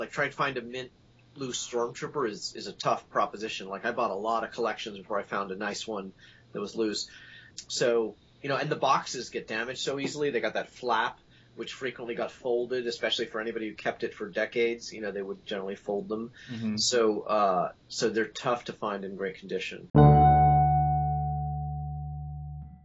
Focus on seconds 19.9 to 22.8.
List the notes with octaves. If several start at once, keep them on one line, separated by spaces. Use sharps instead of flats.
D2 D3 F#5